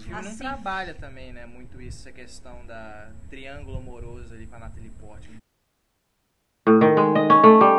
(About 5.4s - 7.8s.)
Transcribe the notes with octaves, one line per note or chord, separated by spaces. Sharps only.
A2
D#3
G#3
D#5
C#4
A3
G3